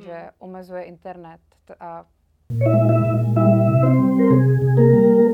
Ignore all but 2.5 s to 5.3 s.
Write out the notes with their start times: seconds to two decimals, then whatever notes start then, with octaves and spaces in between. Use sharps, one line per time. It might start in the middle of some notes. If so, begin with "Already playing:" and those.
Already playing: A#2
2.61 C#5
2.66 E4 E5
2.74 G#3
2.89 E4 E5
3.05 A#2
3.36 G3 E4 E5
3.67 C3
3.83 C4 C5
3.99 G3
4.19 A#4
4.30 C3 G#4
4.62 C3
4.77 A#3 A#4
4.93 G3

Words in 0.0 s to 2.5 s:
že omezuje internet. A,